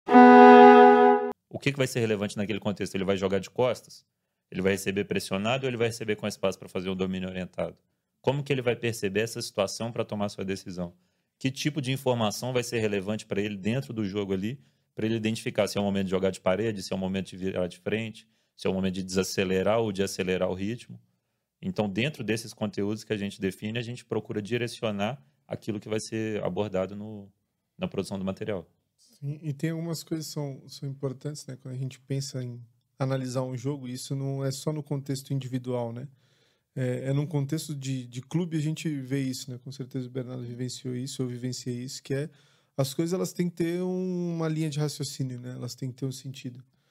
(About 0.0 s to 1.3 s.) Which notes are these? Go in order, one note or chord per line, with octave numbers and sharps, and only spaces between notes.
B3 G#4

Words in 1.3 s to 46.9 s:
O que, que vai ser relevante naquele contexto? Ele vai jogar de costas? Ele vai receber pressionado ou ele vai receber com espaço para fazer o domínio orientado? Como que ele vai perceber essa situação para tomar sua decisão? Que tipo de informação vai ser relevante para ele dentro do jogo ali, para ele identificar se é o momento de jogar de parede, se é o momento de virar de frente, se é o momento de desacelerar ou de acelerar o ritmo. Então, dentro desses conteúdos que a gente define, a gente procura direcionar aquilo que vai ser abordado no, na produção do material. Sim, e tem algumas coisas que são, são importantes, né? Quando a gente pensa em analisar um jogo, isso não é só no contexto individual, né? É, é num contexto de, de clube a gente vê isso, né? Com certeza o Bernardo vivenciou isso, eu vivenciei isso, que é as coisas elas têm que ter uma linha de raciocínio, né? Elas têm que ter um sentido.